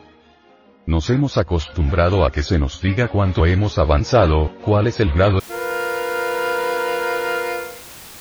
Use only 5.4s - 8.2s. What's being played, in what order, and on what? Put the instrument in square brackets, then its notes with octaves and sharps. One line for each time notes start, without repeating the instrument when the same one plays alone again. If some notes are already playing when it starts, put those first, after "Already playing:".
[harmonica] F4 A#4 B4